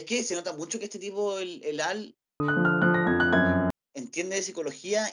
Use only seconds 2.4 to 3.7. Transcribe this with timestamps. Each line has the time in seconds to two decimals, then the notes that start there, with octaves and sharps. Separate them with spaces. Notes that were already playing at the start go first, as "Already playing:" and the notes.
Already playing: D3 D#6
2.48 F#6
2.56 F3
2.65 F6
2.82 F3 F#6
2.94 A#6
3.07 F2 G#6
3.20 F#6
3.33 F#2 G#6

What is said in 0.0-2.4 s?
qué? Se nota mucho que este tipo, el, el Al,